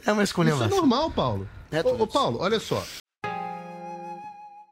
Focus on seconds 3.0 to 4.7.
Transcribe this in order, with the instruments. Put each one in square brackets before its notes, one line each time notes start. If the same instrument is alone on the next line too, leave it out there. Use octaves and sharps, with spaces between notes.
[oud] F3 G3 [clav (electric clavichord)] G#4 [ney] G#5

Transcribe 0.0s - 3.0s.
É uma escolha Isso é normal, Paulo. É, ô, ô, Paulo, olha só.